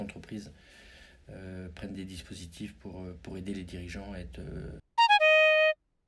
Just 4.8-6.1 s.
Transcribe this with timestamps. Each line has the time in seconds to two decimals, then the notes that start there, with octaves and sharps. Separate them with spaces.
4.98 A#5
5.09 G#5
5.20 D#5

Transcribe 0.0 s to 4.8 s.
l'entreprise prenne des dispositifs pour, pour aider les dirigeants à être